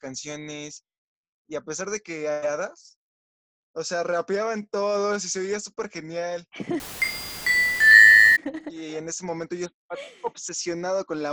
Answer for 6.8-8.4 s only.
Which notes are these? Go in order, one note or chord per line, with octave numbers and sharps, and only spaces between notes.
C7
B6
A6
A#6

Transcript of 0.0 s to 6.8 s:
canciones. Y a pesar de que hadas, o sea, rapeaban todos y se veía súper genial.